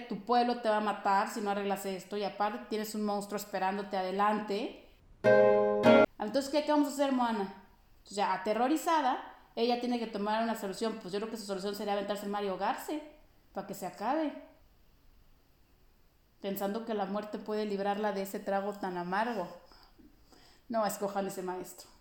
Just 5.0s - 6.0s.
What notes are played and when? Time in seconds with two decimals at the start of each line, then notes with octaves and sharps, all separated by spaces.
5.24 G#3 C5
5.83 A#3 C#4 D#4 G#4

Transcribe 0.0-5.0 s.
Tu pueblo te va a matar si no arreglas esto, y aparte tienes un monstruo esperándote adelante.